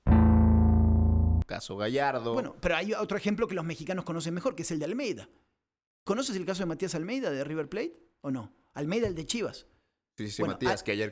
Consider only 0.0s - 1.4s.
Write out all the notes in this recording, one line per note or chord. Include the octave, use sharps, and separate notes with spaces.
A1 E2 A3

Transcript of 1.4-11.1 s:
caso Gallardo. Bueno, pero hay otro ejemplo que los mexicanos conocen mejor, que es el de Almeida. ¿Conoces el caso de Matías Almeida de River Plate o no? Almeida, el de Chivas. Sí, sí, Bueno, Matías, a- que ayer